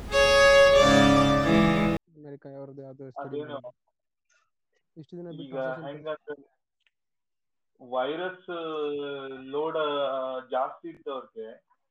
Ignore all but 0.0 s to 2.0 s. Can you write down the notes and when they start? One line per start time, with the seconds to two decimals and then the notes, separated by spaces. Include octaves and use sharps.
0.11 G#4 C#5
0.76 G#2 C#3 D5
1.43 E3 G#3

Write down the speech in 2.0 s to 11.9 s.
ಅಮೆರಿಕ ಅವ್ರದ್ದು ಯಾವ್ದು ಇಷ್ಟು ದಿನ ವೈರಸ್ ಲೋಡ್ ಜಾಸ್ತಿ ಇದ್ದವ್ರಿಗೆ